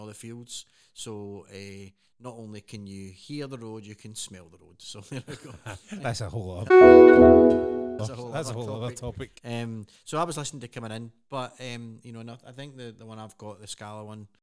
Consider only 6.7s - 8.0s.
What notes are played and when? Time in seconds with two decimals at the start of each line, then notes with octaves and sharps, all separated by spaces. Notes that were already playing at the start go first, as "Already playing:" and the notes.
Already playing: F#4
6.81 B3 E4 G#4 B4 E5
7.17 B3 E4 G#4 B4 E5